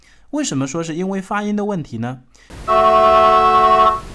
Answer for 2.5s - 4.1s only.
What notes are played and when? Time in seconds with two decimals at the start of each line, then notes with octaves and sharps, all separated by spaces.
2.68 A3 F#4 E5 E6